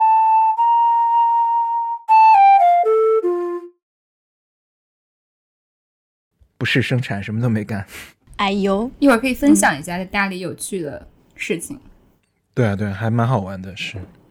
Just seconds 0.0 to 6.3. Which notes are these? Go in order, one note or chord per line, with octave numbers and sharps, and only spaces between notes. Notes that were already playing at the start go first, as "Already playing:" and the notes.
Already playing: A5
A#5
A5
G5
F5
A4
F4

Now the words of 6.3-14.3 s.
不是生产，什么都没干。哎呦，一会儿可以分享一下在大理有趣的事情。对啊，对，还蛮好玩的，是。